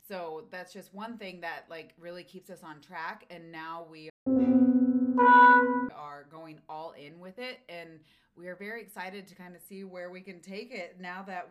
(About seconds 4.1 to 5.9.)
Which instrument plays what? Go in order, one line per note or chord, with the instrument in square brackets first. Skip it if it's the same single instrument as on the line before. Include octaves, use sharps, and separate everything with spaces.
[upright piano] C4
B3
C4
[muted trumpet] B4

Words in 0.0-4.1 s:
So that's just one thing that like really keeps us on track and now we